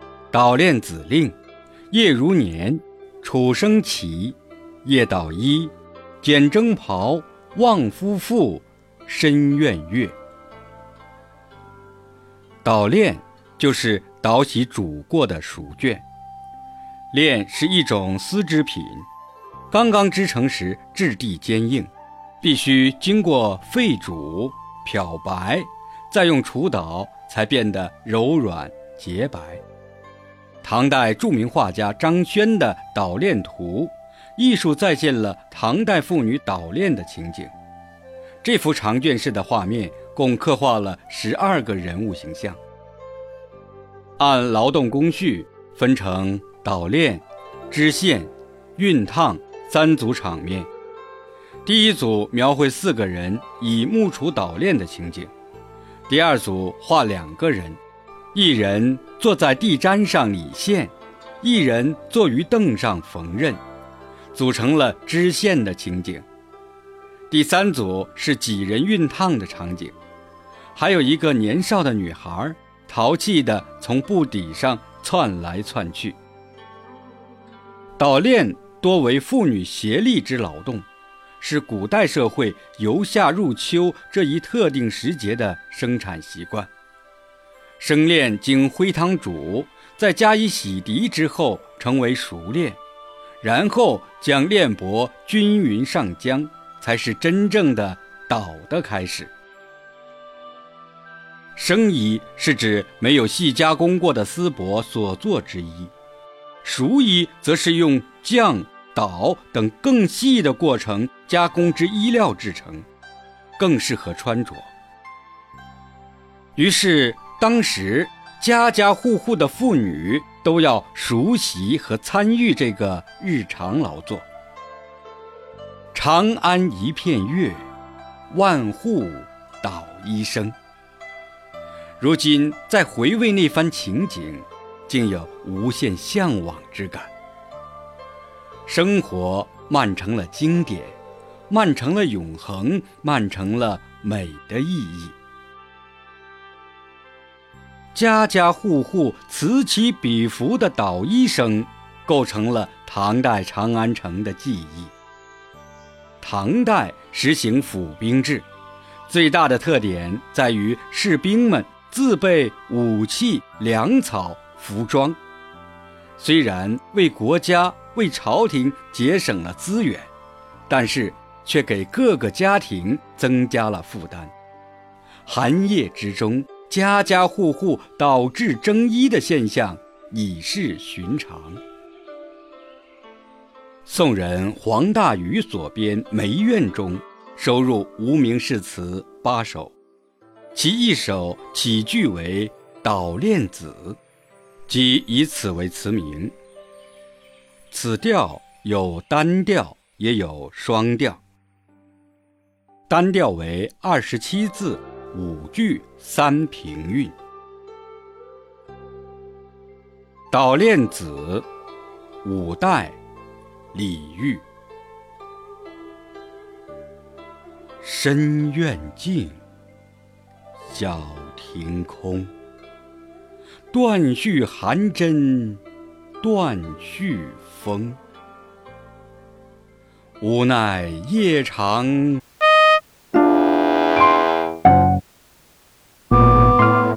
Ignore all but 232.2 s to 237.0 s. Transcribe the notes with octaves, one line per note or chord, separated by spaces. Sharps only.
D#5
E2 D4 F4
C6 D7
F#1 F3 F#5
G#1 A#2 B3 D6
A2 C6 F6